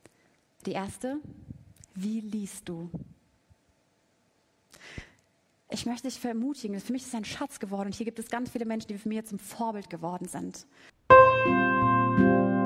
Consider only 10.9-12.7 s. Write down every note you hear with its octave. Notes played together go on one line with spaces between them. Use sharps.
A#2 C5
G3 C4 F4
A#2
G3 C4 F4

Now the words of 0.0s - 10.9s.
Die erste, wie liest du? Ich möchte dich ermutigen, für mich ist es ein Schatz geworden und hier gibt es ganz viele Menschen, die für mich zum Vorbild geworden sind.